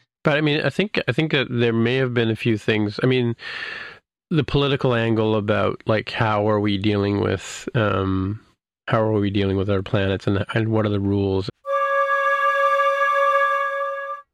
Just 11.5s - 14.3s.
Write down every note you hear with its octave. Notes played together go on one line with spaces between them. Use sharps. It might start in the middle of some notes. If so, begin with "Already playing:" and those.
C#5 D6